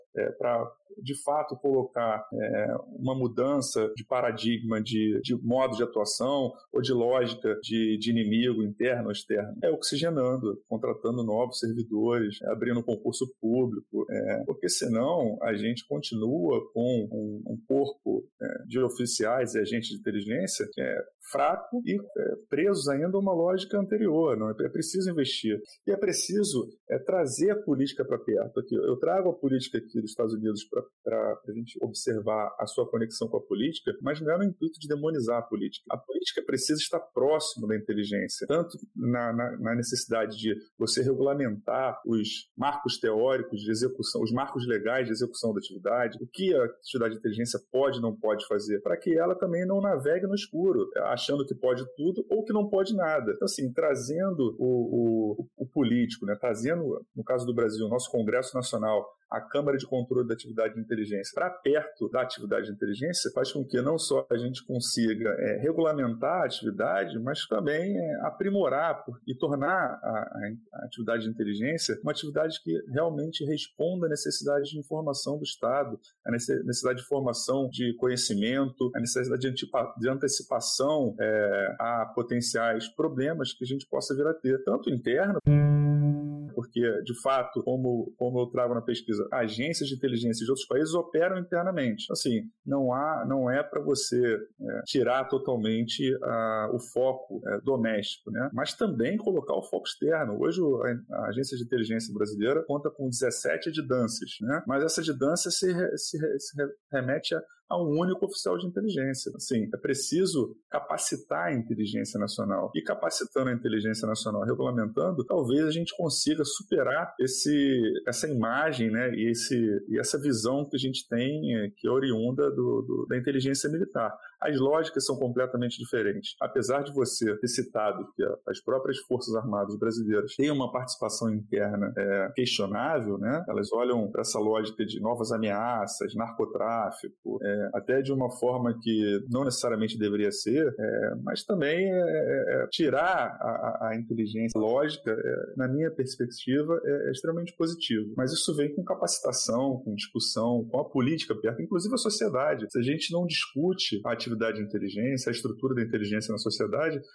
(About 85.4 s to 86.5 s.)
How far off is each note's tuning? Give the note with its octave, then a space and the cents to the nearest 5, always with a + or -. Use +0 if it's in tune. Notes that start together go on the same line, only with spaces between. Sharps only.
D3 -5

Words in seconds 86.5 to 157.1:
porque, de fato, como, como eu trago na pesquisa, agências de inteligência de outros países operam internamente. Assim, não há, não é para você é, tirar totalmente a, o foco é, doméstico, né? Mas também colocar o foco externo. Hoje a, a, agência de inteligência brasileira conta com 17 edidâncias, né? Mas essa edidância se, se, se remete a a um único oficial de inteligência. Assim, é preciso capacitar a inteligência nacional. E capacitando a inteligência nacional, regulamentando, talvez a gente consiga superar esse, essa imagem né, e, esse, e essa visão que a gente tem, é, que é oriunda do, do, da inteligência militar. As lógicas são completamente diferentes. Apesar de você ter citado que as próprias Forças Armadas brasileiras têm uma participação interna é, questionável, né? elas olham para essa lógica de novas ameaças, narcotráfico, é, até de uma forma que não necessariamente deveria ser, é, mas também é, é, é tirar a, a, inteligência lógica, é, na minha perspectiva, é, extremamente positivo. Mas isso vem com capacitação, com discussão, com a política perto, inclusive a sociedade. Se a gente não discute a atividade de inteligência, a estrutura da inteligência na sociedade,